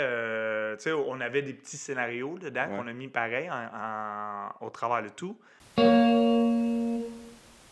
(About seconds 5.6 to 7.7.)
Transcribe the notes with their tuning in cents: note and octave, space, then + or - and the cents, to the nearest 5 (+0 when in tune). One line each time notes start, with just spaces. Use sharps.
A#3 +0 C#5 +25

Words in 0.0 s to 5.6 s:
euh, tu sais, on avait des petits scénarios dedans Ouais. qu'on a mis pareil en- en- au travers de tout,